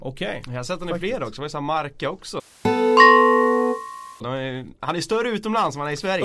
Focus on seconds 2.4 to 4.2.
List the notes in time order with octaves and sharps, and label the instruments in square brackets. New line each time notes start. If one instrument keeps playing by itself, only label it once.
[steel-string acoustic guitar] B3 A4
[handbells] C6 C#6 A#6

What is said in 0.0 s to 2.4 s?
Okej. Jag har sett den i flera också, det var ju Marca också.